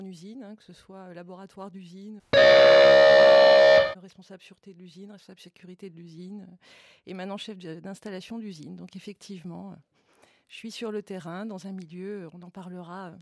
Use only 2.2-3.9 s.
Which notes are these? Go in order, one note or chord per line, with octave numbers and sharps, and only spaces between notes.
C#5 D#5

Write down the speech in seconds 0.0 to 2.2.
usine, hein, que ce soit laboratoire d'usine,